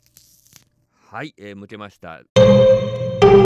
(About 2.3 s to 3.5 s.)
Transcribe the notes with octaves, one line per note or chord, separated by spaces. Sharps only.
C5
G4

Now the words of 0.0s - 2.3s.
はい、えー、むけました。